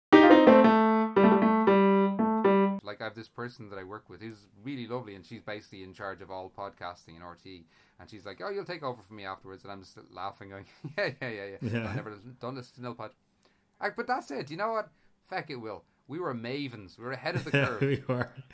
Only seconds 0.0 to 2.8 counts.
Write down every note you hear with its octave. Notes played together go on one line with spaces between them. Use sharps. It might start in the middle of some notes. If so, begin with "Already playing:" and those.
D#4 G4
F4
C4 D#4
A3 C4
A3
G3
A3
G3
A3
G3
A3
G3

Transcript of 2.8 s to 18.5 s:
Like I have this person that I work with who's really lovely, and she's basically in charge of all podcasting in RT. And she's like, "Oh, you'll take over from me afterwards," and I'm just laughing, going, "Yeah, yeah, yeah, yeah." Yeah. I've never done listen to Nilpod. Uh, but that's it. You know what? Feck it, will. We were mavens. We were ahead of the curve, we were